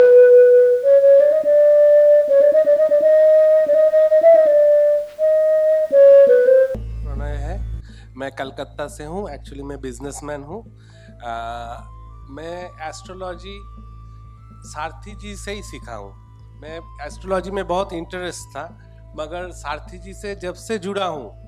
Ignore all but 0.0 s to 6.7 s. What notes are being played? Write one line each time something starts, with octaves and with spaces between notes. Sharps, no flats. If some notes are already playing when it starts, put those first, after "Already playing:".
Already playing: B4
C#5
C#5
D5
D#5
D5
C#5
D5
D#5
D5
D#5
D5
D#5
D5
D#5
D#5
D#5
E5
D#5
D5
D#5
C#5
B4
C5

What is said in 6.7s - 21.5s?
प्रणय है। मैं कलकत्ता से हूँ एक्चुअली मैं बिजनेसमैन हूँ। मैं एस्ट्रोलॉजी सारथी जी से ही सीखा हूँ। मैं एस्ट्रोलॉजी में बहुत इंटरेस्ट था मगर सारथी जी से जब से जुड़ा हूँ